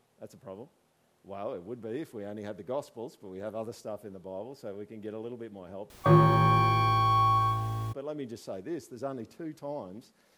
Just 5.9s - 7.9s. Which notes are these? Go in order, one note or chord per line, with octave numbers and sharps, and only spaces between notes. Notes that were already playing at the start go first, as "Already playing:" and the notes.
A1 D#3 F4 G5 A#5 C#6 G6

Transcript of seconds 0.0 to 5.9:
that's a problem. Well, it would be if we only had the Gospels, but we have other stuff in the Bible, so we can get a little bit more help.